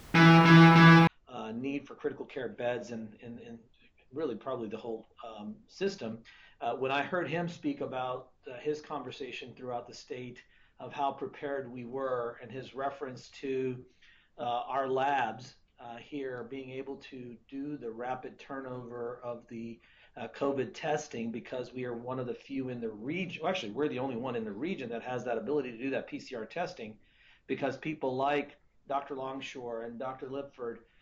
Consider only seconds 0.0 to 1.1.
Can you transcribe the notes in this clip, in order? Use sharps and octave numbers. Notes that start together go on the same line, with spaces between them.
E3
E3
E3